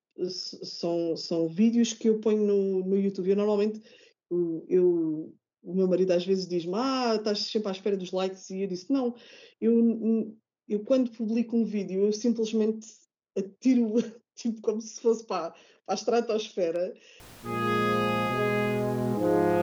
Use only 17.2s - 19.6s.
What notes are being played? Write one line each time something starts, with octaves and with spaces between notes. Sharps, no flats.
A#2 F3 G#3 G#4
B2 G#3
G#2 F3 G#3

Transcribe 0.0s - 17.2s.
São, são vídeos que eu ponho no, no YouTube. Eu normalmente, eu, o meu marido às vezes diz-me: Ah, estás sempre à espera dos likes. E eu disse: Não, eu, eu quando publico um vídeo, eu simplesmente atiro tipo, como se fosse para, para a estratosfera